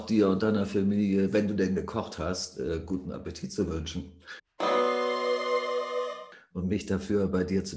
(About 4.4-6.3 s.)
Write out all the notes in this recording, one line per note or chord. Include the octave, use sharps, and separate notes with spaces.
F#3 B3 B4 D5 D#5 C6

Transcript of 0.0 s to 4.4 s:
dir und deiner Familie, wenn du denn gekocht hast, äh, guten Appetit zu wünschen